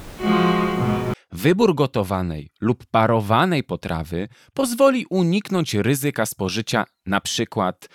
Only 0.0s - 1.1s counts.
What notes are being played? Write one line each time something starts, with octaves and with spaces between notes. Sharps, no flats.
F3 G#3 F#4
G#2 B2